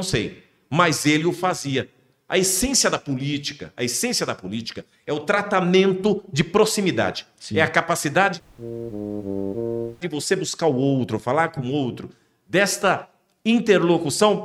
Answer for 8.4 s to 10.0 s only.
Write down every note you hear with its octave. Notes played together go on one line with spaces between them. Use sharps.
A#2
G#2
G2
A#2